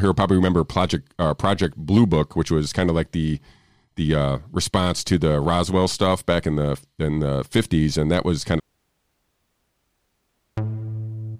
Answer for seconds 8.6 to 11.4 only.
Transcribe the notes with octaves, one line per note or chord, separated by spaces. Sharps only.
A2